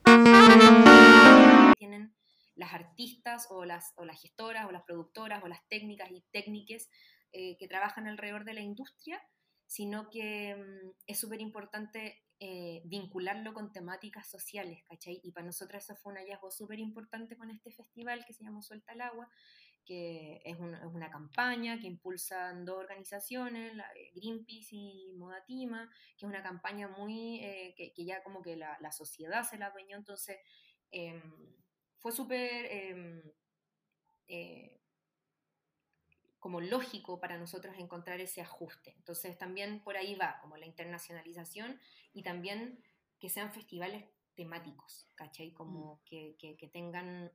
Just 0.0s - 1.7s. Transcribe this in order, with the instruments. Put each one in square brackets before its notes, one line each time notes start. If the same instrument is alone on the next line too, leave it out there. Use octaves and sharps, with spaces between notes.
[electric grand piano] A#3 [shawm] F#4
[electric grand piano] A#3
[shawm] G4
A4
[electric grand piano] A3
[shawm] G4
A4
[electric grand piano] A#3
[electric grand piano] D4 F#4 [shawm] A#4
[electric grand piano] C4 D#4